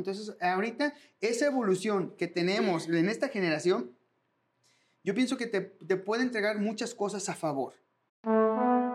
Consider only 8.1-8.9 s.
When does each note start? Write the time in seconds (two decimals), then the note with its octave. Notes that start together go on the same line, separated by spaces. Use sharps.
8.26 A3
8.56 B3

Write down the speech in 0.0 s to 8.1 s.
Entonces ahorita esa evolución que tenemos en esta generación, yo pienso que te, te puede entregar muchas cosas a favor.